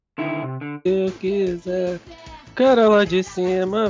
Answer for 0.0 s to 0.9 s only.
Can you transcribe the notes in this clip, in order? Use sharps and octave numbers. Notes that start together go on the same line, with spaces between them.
D3 D#3 E4
C3
D3